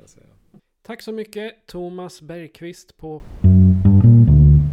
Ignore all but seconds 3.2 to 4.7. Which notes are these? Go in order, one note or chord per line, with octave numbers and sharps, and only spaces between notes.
F#2
G2
A#2
D2